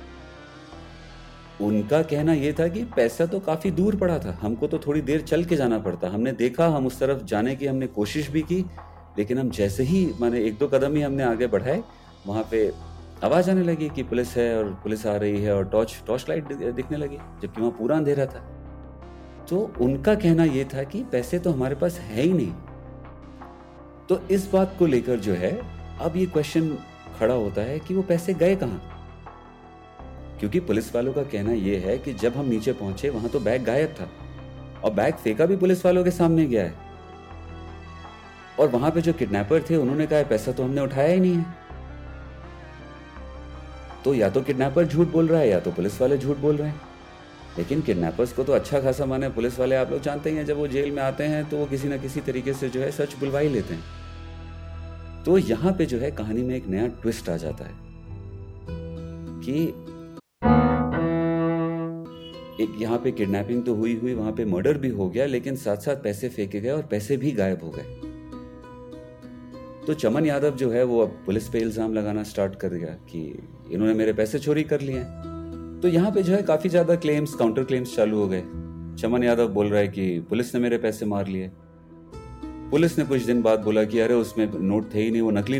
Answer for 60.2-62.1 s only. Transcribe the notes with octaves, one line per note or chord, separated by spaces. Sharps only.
D#2 B3
E3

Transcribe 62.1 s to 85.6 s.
एक यहाँ पे किडनैपिंग तो हुई हुई, वहाँ पे मर्डर भी हो गया, लेकिन साथ साथ पैसे फेंके गए और पैसे भी गायब हो गए। तो चमन यादव जो है वो अब पुलिस पे इल्ज़ाम लगाना स्टार्ट कर दिया कि इन्होंने मेरे पैसे चोरी कर लिए तो यहाँ पे जो है काफ़ी ज़्यादा क्लेम्स काउंटर क्लेम्स चालू हो गए। चमन यादव बोल रहा है कि पुलिस ने मेरे पैसे मार लिए। पुलिस ने कुछ दिन बाद बोला कि अरे उसमें नोट थे ही नहीं, वो नकली